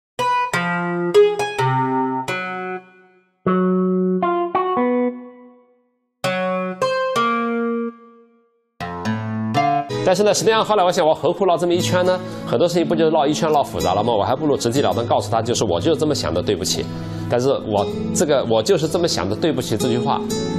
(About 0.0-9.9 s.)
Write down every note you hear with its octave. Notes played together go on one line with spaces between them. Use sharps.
B4
F3
G#4
G#5
C3
F#3
F#3
F4
F#4
B3
F#3
C5
A#3
F2
A2
D3 F5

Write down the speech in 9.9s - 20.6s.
但是呢，实际上后来我想，我何苦绕这么一圈呢？很多事情不就绕一圈绕复杂了吗？我还不如直截了当告诉他，就是我就是这么想的，对不起。但是我这个我就是这么想的，对不起这句话，